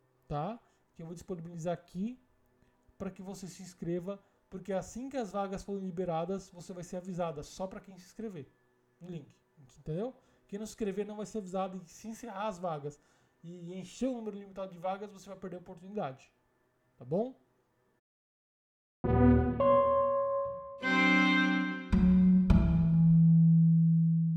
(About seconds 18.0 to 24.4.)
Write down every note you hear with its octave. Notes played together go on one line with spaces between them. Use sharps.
D#1 B3
C#5 C6
F#3 C4 D4 C5
F#3
E3